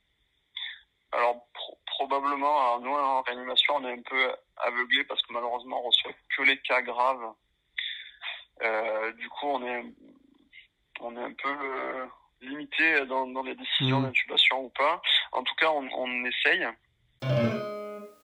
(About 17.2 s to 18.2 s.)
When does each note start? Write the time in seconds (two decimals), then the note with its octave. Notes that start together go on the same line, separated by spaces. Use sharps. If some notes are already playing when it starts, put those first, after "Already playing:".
17.22 C3
17.29 G2
17.37 A#2
17.44 A3
17.51 G#3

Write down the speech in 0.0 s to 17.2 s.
Alors probablement, nous en réanimation, on est un peu aveuglé parce que malheureusement on reçoit que les cas graves. Euh, du coup, on est on est un peu euh, limité dans, dans les décisions mmh. d'intubation ou pas. En tout cas, on, on essaye.